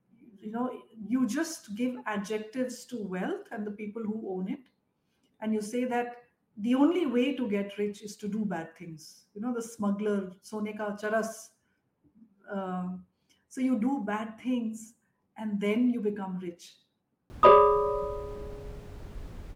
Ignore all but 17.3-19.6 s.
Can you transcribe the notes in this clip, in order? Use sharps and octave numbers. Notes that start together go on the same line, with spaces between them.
G#4 C#5 D5 B5 D#6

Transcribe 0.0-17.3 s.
you know you just give adjectives to wealth and the people who own it. And you say that the only way to get rich is to do bad things. You know the smuggler soneka charas uh, so you do bad things and then you become rich